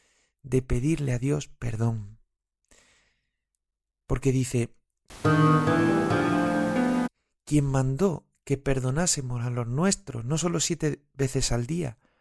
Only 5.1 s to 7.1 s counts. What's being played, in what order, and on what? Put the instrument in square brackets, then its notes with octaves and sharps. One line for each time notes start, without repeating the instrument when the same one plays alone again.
[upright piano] D3 [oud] D#3
[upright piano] B3
[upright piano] D2 [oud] E3
[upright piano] G3
[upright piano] D3 [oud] F3
[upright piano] D2
D2
B3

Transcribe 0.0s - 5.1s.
de pedirle a Dios perdón. Porque dice,